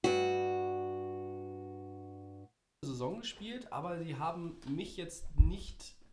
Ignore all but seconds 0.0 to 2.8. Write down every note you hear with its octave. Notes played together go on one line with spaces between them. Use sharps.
G2 F#4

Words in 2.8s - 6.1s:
Saison gespielt, aber die haben mich jetzt nicht